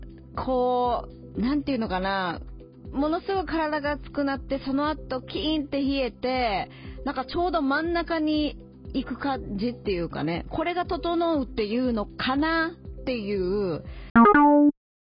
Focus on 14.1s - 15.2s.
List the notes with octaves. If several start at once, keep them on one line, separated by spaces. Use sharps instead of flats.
A#3
G#4
D4